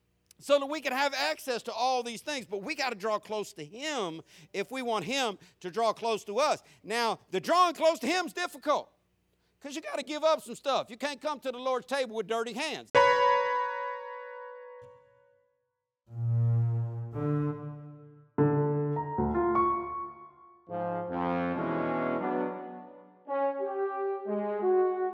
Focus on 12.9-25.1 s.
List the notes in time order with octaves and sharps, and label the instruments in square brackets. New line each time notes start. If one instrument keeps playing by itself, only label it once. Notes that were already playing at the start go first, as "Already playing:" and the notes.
[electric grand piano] B4 C#5 A#5 B5
[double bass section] A#2
D3
[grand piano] D3
A#5
D2
F4
C#6
[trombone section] G#2 F3
F2
E2 B2 E3 G#3 C#4 D4
F#3 B3 D4
[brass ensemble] C#4
G4
G#3
F#4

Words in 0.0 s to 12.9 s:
so that we can have access to all these things. But we got to draw close to him if we want him to draw close to us. Now, the drawing close to him is difficult because you got to give up some stuff. You can't come to the Lord's table with dirty hands.